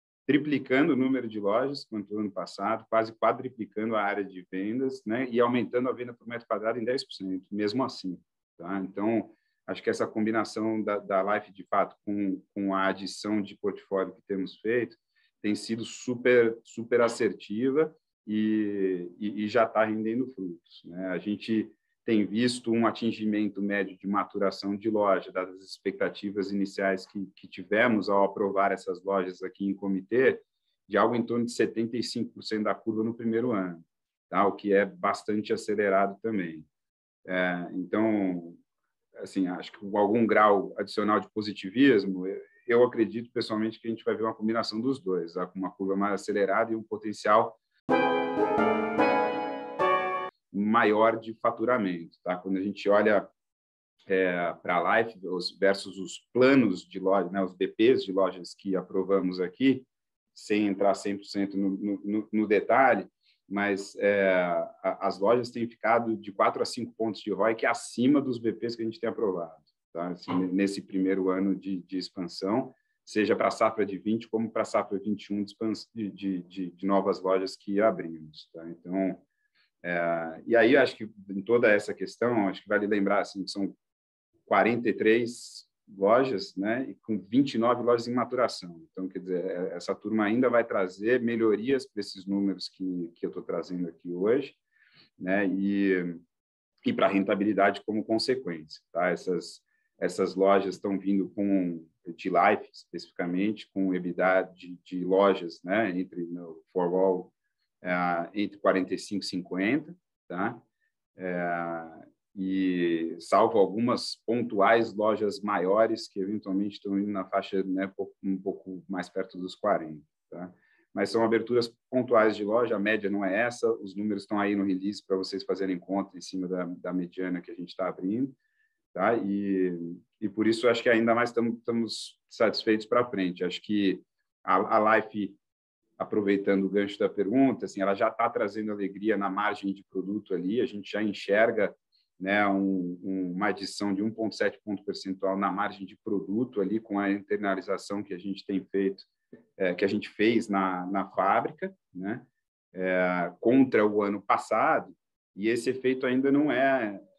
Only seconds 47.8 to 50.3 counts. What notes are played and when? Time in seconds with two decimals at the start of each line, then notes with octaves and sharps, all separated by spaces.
47.89 C4 E4 G#4 B4 G5
48.37 D#4 G#4 A4
48.58 A3 D#4 A4 D5 F5
48.98 C#4 D#4 B4 D#5 F#5 G#5
49.79 F#4 C#5 D5 A5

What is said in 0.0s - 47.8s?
triplicando o número de lojas quanto o ano passado, quase quadriplicando a área de vendas, né? E aumentando a venda por metro quadrado em 10%, mesmo assim, tá? Então, acho que essa combinação da, da Life, de fato, com, com a adição de portfólio que temos feito, tem sido super, super assertiva e, e, e já está rendendo frutos. Né? A gente tem visto um atingimento médio de maturação de loja, das expectativas iniciais que, que tivemos ao aprovar essas lojas aqui em comitê, de algo em torno de 75% da curva no primeiro ano, tá? o que é bastante acelerado também. É, então, assim, acho que algum grau adicional de positivismo, eu acredito pessoalmente que a gente vai ver uma combinação dos dois, tá? com uma curva mais acelerada e um potencial